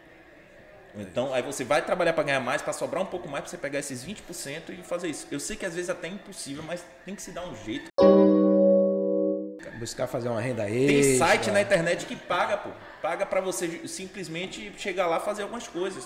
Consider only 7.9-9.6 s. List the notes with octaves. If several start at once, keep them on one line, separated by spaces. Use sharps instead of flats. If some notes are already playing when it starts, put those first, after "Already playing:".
G3 D#4 G4 B4 C#5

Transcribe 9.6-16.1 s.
cara. Buscar fazer uma renda Tem extra. site na internet que paga, pô. Paga pra você simplesmente chegar lá e fazer algumas coisas.